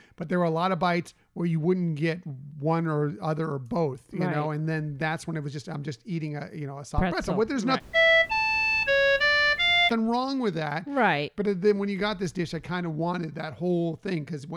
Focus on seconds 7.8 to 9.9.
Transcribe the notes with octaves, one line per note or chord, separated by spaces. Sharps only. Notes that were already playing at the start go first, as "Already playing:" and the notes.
E5
A5
C#5
D5
F5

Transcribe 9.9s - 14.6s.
nothing wrong with that. Right. But then when you got this dish, I kind of wanted that whole thing because